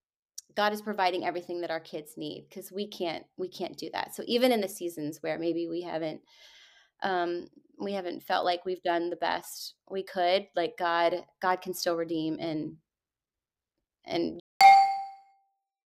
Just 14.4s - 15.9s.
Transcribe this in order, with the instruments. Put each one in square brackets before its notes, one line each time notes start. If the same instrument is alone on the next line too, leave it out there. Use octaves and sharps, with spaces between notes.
[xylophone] G5